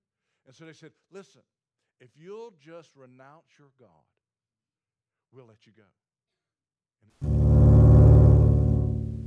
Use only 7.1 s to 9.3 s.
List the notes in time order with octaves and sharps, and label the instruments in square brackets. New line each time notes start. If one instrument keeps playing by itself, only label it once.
[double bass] A1 D2